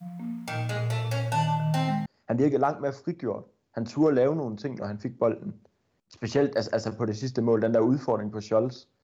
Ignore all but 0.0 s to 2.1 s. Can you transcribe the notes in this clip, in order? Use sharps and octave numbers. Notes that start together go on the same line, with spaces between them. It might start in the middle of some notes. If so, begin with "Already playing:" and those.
Already playing: F3
A#3
A#2 D#3
G#3
A#2
A3
A#2
C#4
D#3 D4
D#3
C4
G#3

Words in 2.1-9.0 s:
Han virkede langt mere frigjort. Han turde lave nogle ting, når han fik bolden. Specielt altså, altså på det sidste mål, den der udfordring på Scholz.